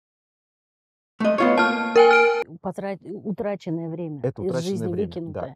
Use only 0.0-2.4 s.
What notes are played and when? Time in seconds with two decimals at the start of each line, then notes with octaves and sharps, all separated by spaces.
1.20 A3 D#5
1.38 B3 F4 C#5
1.57 A#3 A5 F6
1.96 A#4 G5 G#5
2.11 F6 D7